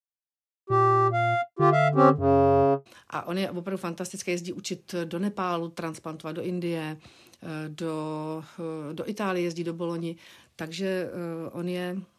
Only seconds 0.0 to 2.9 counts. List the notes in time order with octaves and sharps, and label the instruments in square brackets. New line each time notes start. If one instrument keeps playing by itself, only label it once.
[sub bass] A#2 [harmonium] G4
[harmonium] F5
[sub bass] D3 [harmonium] F4 G4
[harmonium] E5 F5
C4 C#4 G4
[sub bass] F#2 [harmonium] C#3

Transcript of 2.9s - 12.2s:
A on je opravdu fantastický, jezdí učit do Nepálu, transplantovat do Indie, eh, do, eh, do Itálie, jezdí do Boloni, takže eh, on je